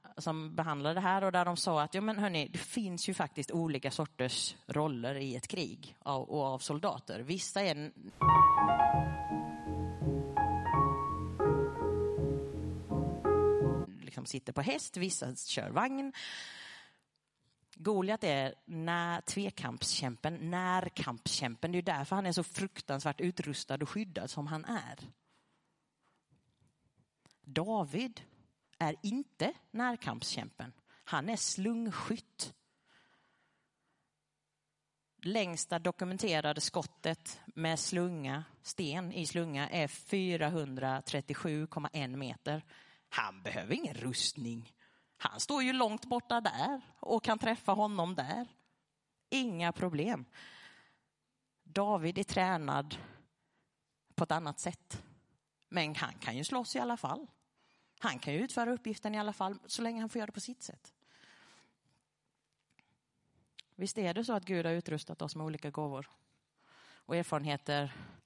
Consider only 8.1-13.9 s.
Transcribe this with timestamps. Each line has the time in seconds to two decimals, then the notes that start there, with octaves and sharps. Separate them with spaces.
8.21 D#2 C#6
8.29 A#5
8.35 C#6
8.57 D#3 A#3 G#5
8.68 F5
8.79 G#5
8.93 D#2
9.29 D#3 A#3
9.66 F1
10.01 D#2 C#3
10.37 F1 G#5
10.65 A#5
10.73 D#2 C#3 C#6
11.09 F1
11.39 G#4
11.45 D#2 C#3 A#4
11.75 A#4
11.81 F1 G#4
12.18 D#2 C#3
12.53 F1
12.89 D#2 C#3 F3 A#3
13.24 F1 G#4
13.61 D#2 C#3 F3 A#3